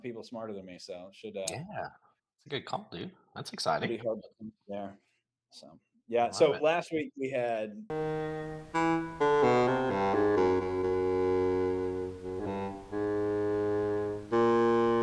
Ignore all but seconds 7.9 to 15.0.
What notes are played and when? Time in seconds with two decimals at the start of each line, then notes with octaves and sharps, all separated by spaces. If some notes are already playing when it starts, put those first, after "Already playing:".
Already playing: D#3
8.74 E3
9.20 D3
9.43 B2
9.67 C3
9.90 G2
10.14 G#2
10.37 F#2
10.60 F#2
10.83 F#2
12.23 F#2
12.40 G#2
12.46 G2
12.92 G#2
14.32 A#2